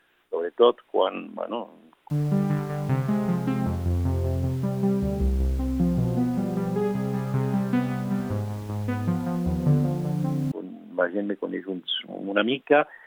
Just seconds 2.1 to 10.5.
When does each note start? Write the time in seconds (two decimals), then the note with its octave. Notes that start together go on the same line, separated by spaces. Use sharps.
2.11 D3
2.31 G3
2.50 D3
2.70 D3
2.89 C3
3.08 G#3
3.28 F3
3.47 C4
3.66 F2
3.85 F2
4.05 C3
4.24 C3
4.43 C3
4.63 G3
4.83 G3
5.02 D2
5.20 C2
5.40 C2
5.59 C4
5.79 F3
5.98 B2
6.17 B3
6.37 G3
6.57 G3
6.76 G#4
6.94 C3
7.14 G3
7.34 C3
7.53 G3
7.73 B3
7.91 B3
8.11 G3
8.30 G#2
8.50 G#2
8.69 G#2
8.88 B3
9.07 F3
9.26 F3
9.46 D#2
9.66 D3
9.84 F3
10.05 D3
10.24 C4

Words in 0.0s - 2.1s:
sobretot quan, bueno,